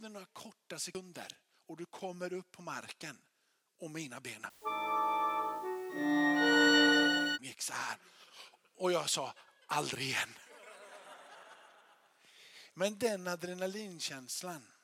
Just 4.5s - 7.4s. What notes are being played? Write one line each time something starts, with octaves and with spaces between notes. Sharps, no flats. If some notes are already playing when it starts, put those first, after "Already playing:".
A1 D#4 A4 D6
F#4
D3 F3 D4 D5 A#6
A#4 F#6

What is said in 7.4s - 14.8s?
gick så här. Och jag sa aldrig igen. Men den adrenalinkänslan,